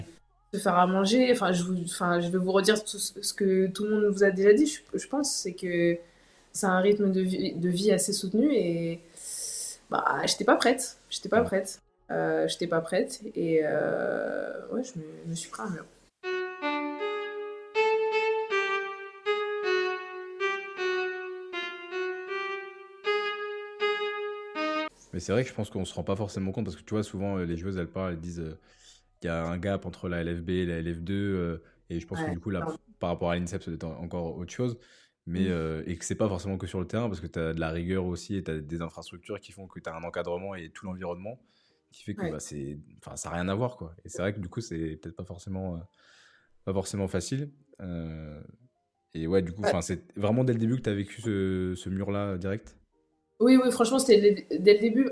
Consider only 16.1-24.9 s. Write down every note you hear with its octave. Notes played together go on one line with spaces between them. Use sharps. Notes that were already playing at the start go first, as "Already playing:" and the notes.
F#4
D4
G#4
A4
A4
G4
G#4
F#4
G4
F#4
F4
F#4
G4
G#4
G#4
D#4